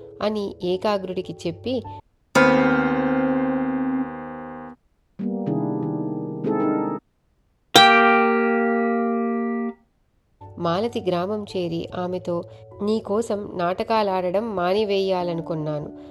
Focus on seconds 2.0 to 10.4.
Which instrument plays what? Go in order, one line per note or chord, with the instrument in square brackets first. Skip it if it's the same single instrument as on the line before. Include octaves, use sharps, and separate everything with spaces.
[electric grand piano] D#2 C5 F6 [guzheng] B3 [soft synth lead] C4
[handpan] G3 A#3 B3
C3 D#3 D4 E4 G#4
D#3
G#3 C4 D#4 E4 G#4 A4
D4 D#4 A#4
[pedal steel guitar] A#3 G4 [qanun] G5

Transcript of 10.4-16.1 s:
మాలతి గ్రామం చేరి ఆమెతో నీకోసం నాటకాలాడడం మానివేయాలనుకున్నాను